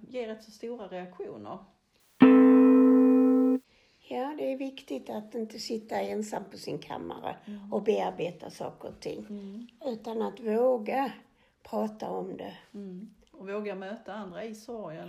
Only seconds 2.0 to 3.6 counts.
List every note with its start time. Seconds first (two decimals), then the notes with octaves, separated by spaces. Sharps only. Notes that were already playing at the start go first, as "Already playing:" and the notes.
2.22 C4 A4 B4